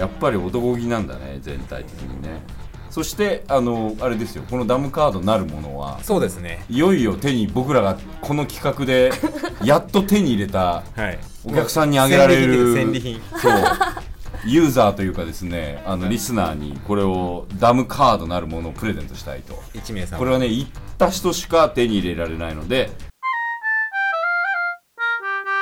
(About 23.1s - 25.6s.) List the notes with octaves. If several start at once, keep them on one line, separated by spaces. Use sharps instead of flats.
C6
A#5
A5
G5
E5
F5
G5
F5
A#4
G4
G4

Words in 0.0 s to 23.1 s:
やっぱり男気なんだね全体的にね。そしてあのあれですよ。このダムカードなるものはそうですね。いよいよ手に僕らがこの企画でやっと手に入れた はいお客さんにあげられる戦利品そう。ユーザーというかですねあのリスナーにこれをダムカードなるものをプレゼントしたいと。1名様。これはね行った人しか手に入れられないので